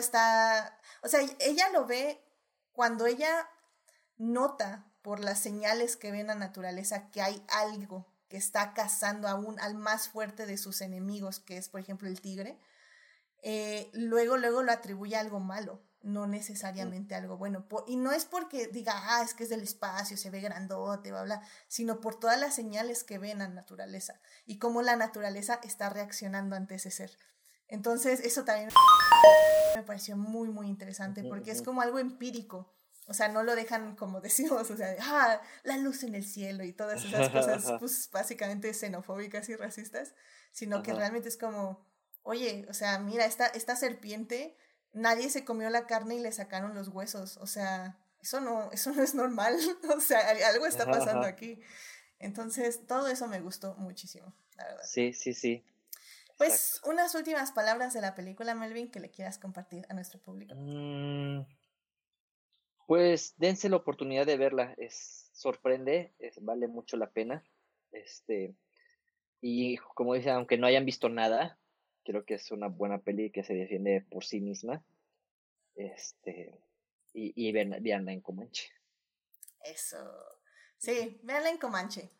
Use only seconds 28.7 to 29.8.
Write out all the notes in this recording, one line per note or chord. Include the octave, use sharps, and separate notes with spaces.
C6
D#6
A6
A#5
D#5